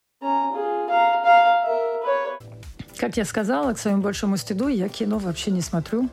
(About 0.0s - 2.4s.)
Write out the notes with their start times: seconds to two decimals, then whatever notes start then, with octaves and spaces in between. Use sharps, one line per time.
0.22 C#4 A#5
0.52 F4 G#4
0.90 F5 A#5
1.24 F5 A#5
1.63 A#4 E5
2.03 B4 C#5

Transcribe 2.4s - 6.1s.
как я сказала, к своему большому стыду, я кино вообще не смотрю.